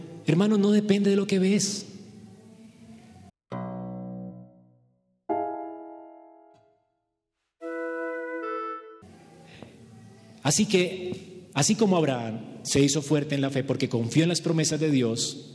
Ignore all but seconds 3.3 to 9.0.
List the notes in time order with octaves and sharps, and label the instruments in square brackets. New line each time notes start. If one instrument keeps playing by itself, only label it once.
[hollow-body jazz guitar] B1
[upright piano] E4 G#4 D#5 F5 G#5 A5
[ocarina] E4 [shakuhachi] B4 [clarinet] E5
[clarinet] A4